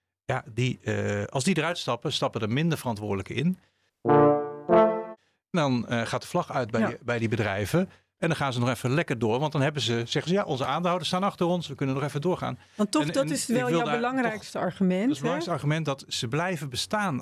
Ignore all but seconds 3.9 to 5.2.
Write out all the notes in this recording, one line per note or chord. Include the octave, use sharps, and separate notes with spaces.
A#2 D3
F3 A3